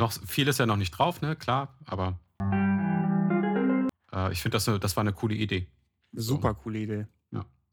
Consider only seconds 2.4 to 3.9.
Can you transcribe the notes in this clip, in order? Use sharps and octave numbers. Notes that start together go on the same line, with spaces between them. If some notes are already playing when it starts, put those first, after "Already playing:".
Already playing: G2
G3 G4
E3
G3
G3 F4
G#4
C4 A#4
C5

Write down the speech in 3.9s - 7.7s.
äh, ich finde, das, das war eine coole Idee. Super coole Idee.